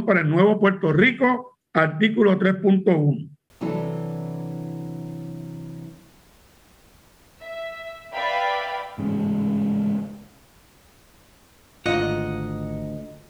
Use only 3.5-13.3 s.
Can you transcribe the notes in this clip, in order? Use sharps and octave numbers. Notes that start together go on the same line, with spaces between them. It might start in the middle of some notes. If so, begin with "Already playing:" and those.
C3 E3 F#3 D4 E4 A4
E5
B4 D5 E5 F5 G5 B5
A1 G#2 C#3
G#1 D2 F4 D#5 F#5 A#5